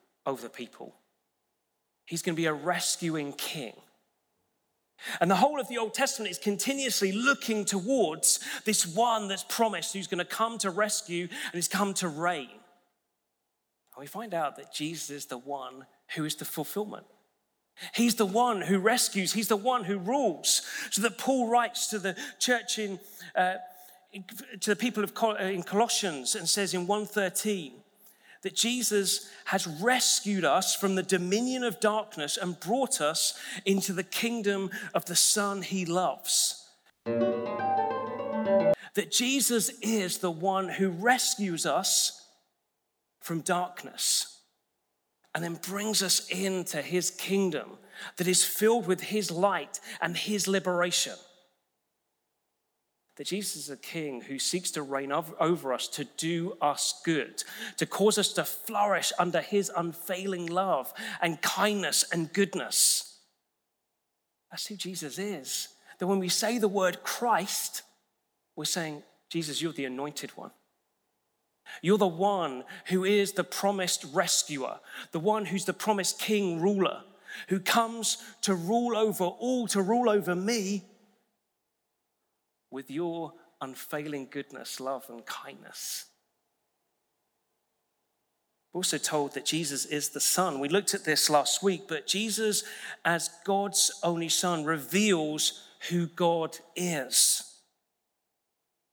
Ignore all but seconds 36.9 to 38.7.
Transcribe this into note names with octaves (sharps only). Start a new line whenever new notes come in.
A#2
F#4
B3
G#3
G5
A4
C5
B3
C#5
A3
G3
E3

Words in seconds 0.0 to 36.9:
over the people. He's going to be a rescuing king. And the whole of the Old Testament is continuously looking towards this one that's promised who's going to come to rescue and he's come to reign. And we find out that Jesus is the one who is the fulfillment. He's the one who rescues, he's the one who rules. So that Paul writes to the church in, uh, to the people of Col- in Colossians and says in 113, that Jesus has rescued us from the dominion of darkness and brought us into the kingdom of the Son he loves.